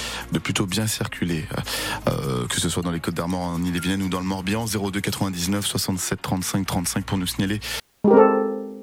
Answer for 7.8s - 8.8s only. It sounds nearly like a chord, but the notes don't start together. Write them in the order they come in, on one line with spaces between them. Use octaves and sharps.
G#3 G4 A#4 C4 A4